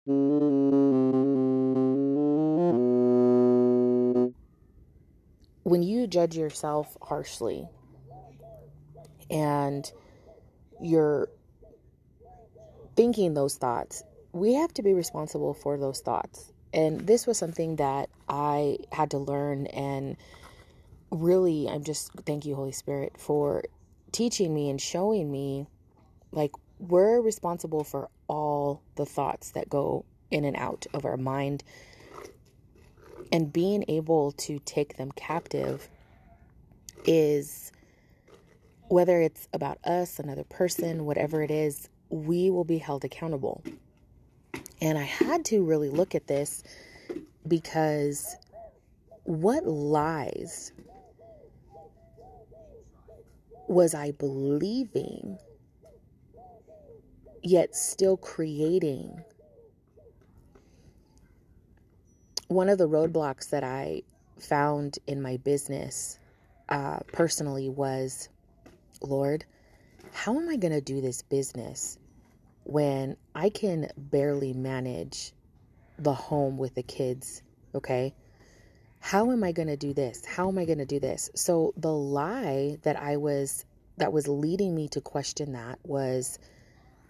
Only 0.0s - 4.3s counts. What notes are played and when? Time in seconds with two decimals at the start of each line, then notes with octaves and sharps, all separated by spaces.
0.08 C#3
0.29 D3
0.40 D3
0.50 C#3
0.71 C#3
0.92 C3
1.12 C3
1.24 C#3
1.35 C3
1.75 C3
1.95 C#3
2.16 D3
2.37 D#3
2.57 F3
2.71 A#2
2.78 B2
4.14 B2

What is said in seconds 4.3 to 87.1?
when you judge yourself harshly and you're thinking those thoughts we have to be responsible for those thoughts and this was something that i had to learn and really i'm just thank you holy spirit for teaching me and showing me like, we're responsible for all the thoughts that go in and out of our mind. And being able to take them captive is whether it's about us, another person, whatever it is, we will be held accountable. And I had to really look at this because what lies was I believing yet still creating. One of the roadblocks that I found in my business uh, personally was Lord, how am I going to do this business when I can barely manage the home with the kids? Okay. How am I going to do this? How am I going to do this? So the lie that I was, that was leading me to question that was,